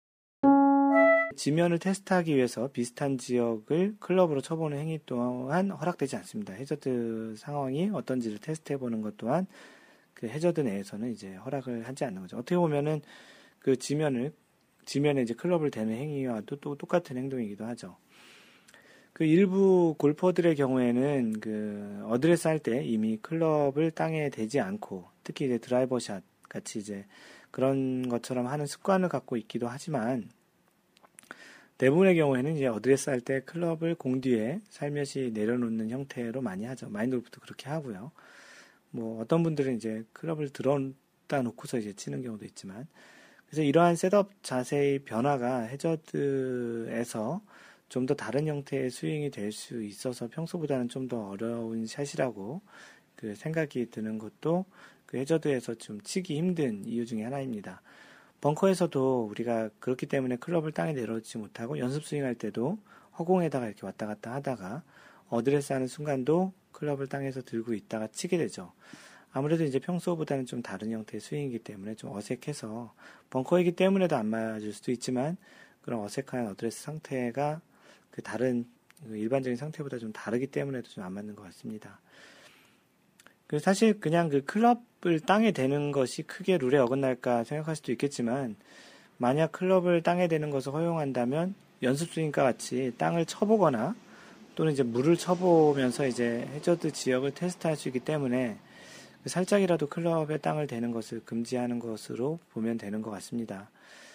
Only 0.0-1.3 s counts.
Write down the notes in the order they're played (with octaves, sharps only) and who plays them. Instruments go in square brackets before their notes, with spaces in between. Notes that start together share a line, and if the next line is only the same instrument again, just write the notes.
[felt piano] C#4
[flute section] E5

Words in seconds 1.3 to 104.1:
지면을 테스트하기 위해서 비슷한 지역을 클럽으로 쳐보는 행위 또한 허락되지 않습니다. 해저드 상황이 어떤지를 테스트해 보는 것 또한 그 해저드 내에서는 이제 허락을 하지 않는 거죠. 어떻게 보면은 그 지면을 지면에 이제 클럽을 대는 행위와도 또 똑같은 행동이기도 하죠. 그 일부 골퍼들의 경우에는 그 어드레스 할때 이미 클럽을 땅에 대지 않고 특히 이제 드라이버샷 같이 이제 그런 것처럼 하는 습관을 갖고 있기도 하지만 대부분의 경우에는 이제 어드레스 할때 클럽을 공 뒤에 살며시 내려놓는 형태로 많이 하죠. 마인드 골프도 그렇게 하고요. 뭐 어떤 분들은 이제 클럽을 들어다 놓고서 이제 치는 경우도 있지만 그래서 이러한 setup 자세의 변화가 해저드에서 좀더 다른 형태의 스윙이 될수 있어서 평소보다는 좀더 어려운 샷이라고 그 생각이 드는 것도 그 해저드에서 좀 치기 힘든 이유 중에 하나입니다. 벙커에서도 우리가 그렇기 때문에 클럽을 땅에 내려놓지 못하고 연습 스윙할 때도 허공에다가 이렇게 왔다 갔다 하다가 어드레스 하는 순간도 클럽을 땅에서 들고 있다가 치게 되죠. 아무래도 이제 평소보다는 좀 다른 형태의 스윙이기 때문에 좀 어색해서 벙커이기 때문에도 안 맞을 수도 있지만 그런 어색한 어드레스 상태가 그 다른 그 일반적인 상태보다 좀 다르기 때문에도 좀안 맞는 것 같습니다. 그 사실 그냥 그 클럽을 땅에 대는 것이 크게 룰에 어긋날까 생각할 수도 있겠지만 만약 클럽을 땅에 대는 것을 허용한다면 연습 스윙과 같이 땅을 쳐보거나 또는 이제 물을 쳐보면서 이제 해저드 지역을 테스트할 수 있기 때문에 그 살짝이라도 클럽에 땅을 대는 것을 금지하는 것으로 보면 되는 것 같습니다.